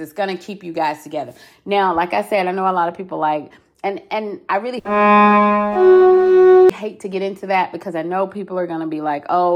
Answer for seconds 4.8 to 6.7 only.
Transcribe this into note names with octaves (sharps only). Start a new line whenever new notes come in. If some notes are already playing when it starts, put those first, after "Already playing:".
G#3
F#4
F#4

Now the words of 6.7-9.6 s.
hate to get into that because I know people are going to be like, "Oh,